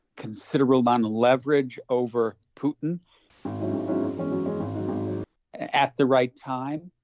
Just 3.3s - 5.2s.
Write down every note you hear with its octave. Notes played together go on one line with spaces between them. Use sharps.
G#1
G#2 F#3 C#4 E4
G#1
G#2 F#3 C#4 E4
F#2
E3 G#3 C#4
F#2
E3 G#3 C#4
G#1
G#2 F#3
G#1
F#3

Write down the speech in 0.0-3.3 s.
considerable amount of leverage over Putin